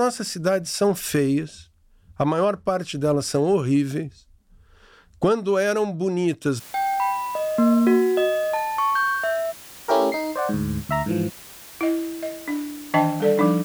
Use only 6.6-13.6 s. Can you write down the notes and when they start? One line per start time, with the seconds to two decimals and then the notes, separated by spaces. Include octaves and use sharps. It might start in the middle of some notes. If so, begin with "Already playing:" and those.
6.74 G5
7.00 B5
7.35 D#5
7.58 A#3
7.87 F#4
8.17 D#5
8.53 A5
8.78 C#6
8.95 G6
9.23 E5
9.88 A3 C#4 E4 G4 A#4
10.12 D#4 C7
10.36 C5 D5 F#5
10.49 D2 G#2
10.89 D2 E5 A#5
11.06 G#2 E3 F3
11.81 E4 D#5
12.23 D#5
12.48 D4
12.94 D#3 E3 D4 D#5 G5 A5
13.20 G3 A4 D5
13.38 F3 G3 D4 D#4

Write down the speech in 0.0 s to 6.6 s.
nossas cidades são feias, a maior parte delas são horríveis. Quando eram bonitas,